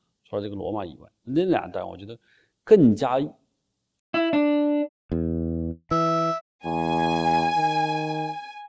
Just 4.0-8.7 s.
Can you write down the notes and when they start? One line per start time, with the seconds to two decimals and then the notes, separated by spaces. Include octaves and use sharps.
4.14 E4
4.33 D4
5.12 E2
5.91 E3 E5
6.65 E2 G#5
7.57 D#3